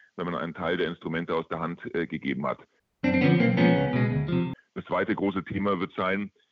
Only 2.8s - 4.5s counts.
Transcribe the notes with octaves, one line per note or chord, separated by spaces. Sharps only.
F#2 C4 D4
C4
D3 F3 B3 C#4
B1 A#3 C4
A#2 F3 G#3 B3 C#4
C#2
B2 G#3
D2
C3 F3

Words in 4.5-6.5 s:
Das zweite große Thema wird sein,